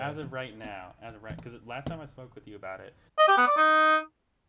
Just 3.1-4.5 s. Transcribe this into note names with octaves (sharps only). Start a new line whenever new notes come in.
D#5
G4
B3
D5
D#4